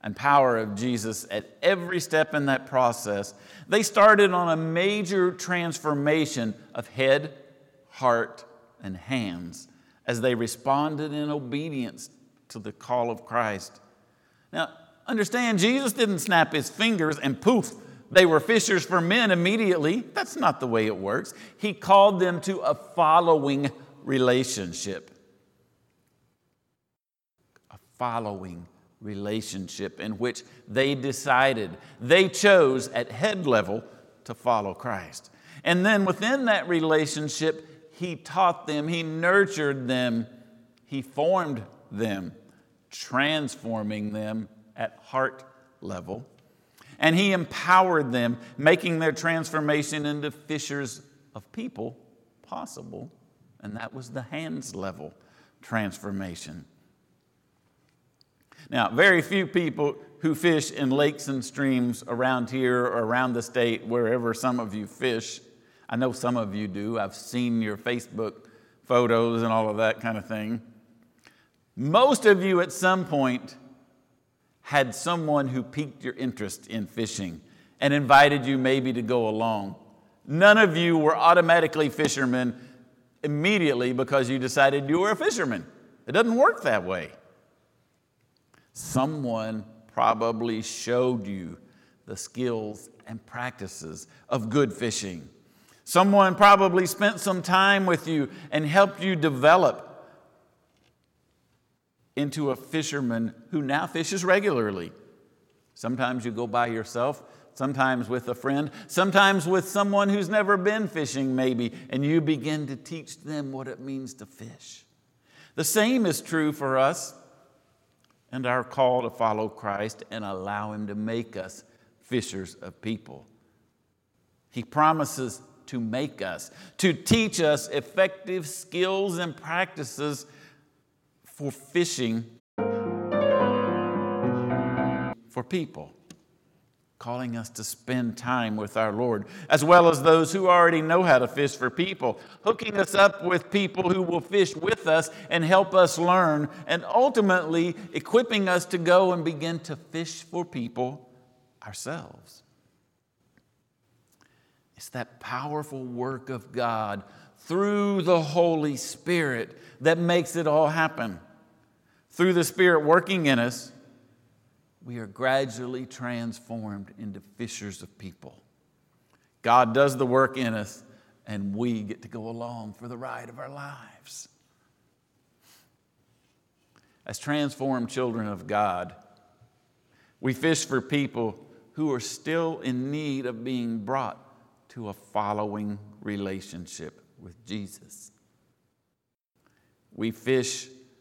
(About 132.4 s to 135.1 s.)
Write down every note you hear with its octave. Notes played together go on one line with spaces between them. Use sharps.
G#2 A#3 A#4
F3
G#2 D5
C#5
C5
G#2 B3 B4
F3
G#2
B2
C2
C2